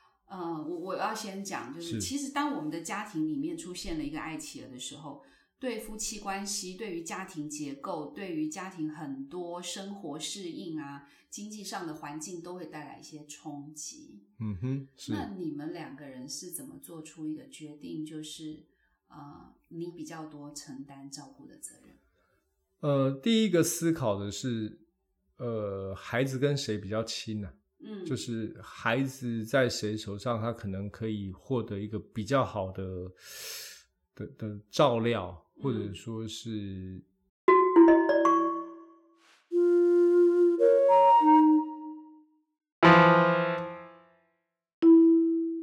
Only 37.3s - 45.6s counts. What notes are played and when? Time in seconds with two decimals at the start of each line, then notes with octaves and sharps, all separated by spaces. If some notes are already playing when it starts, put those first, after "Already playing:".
37.48 F#4
37.76 E4
37.88 D#5
38.09 D5
38.25 C#6
39.52 F4
40.60 A#4 C#5
40.89 A#5
41.21 D#4
42.83 E3 F3
44.82 E4